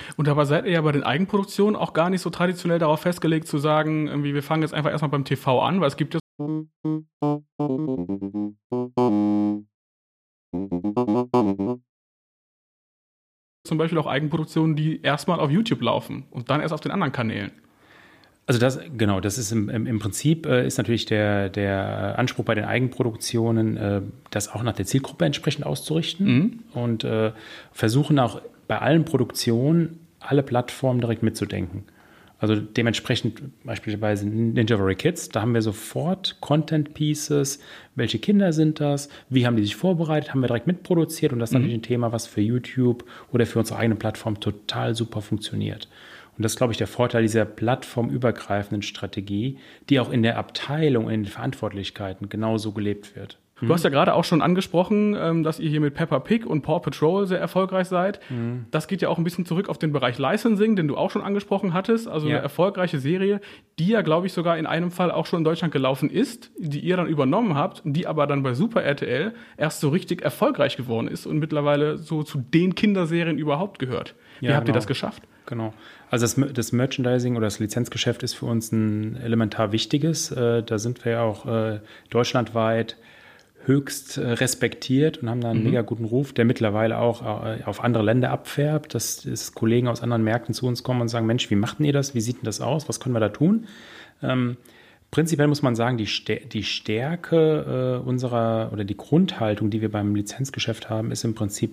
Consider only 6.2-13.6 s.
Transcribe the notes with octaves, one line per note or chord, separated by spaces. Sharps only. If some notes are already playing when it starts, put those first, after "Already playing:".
D3
D#3
D#3
D3
D3
C3
D#3
C3
F2
G2
G2
G#2
B2
B2
G#2
F2
G2
F2
G#2
B2
G#2
B2
B2
G#2
G2
G2
B2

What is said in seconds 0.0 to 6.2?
Und dabei seid ihr ja bei den Eigenproduktionen auch gar nicht so traditionell darauf festgelegt zu sagen, irgendwie, wir fangen jetzt einfach erstmal beim TV an, weil es gibt ja